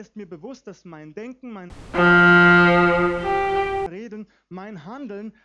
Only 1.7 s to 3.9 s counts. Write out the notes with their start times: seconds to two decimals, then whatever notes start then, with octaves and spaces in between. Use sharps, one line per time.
1.95 F3
3.20 G4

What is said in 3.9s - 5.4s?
Reden, mein Handeln